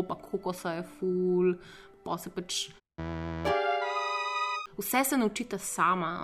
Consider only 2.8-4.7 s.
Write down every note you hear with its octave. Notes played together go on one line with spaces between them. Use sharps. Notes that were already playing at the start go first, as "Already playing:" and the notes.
E2
G4 G#4 D5 F5
B5 D#6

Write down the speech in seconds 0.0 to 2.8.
pa kokosa je ful. Pa se pač,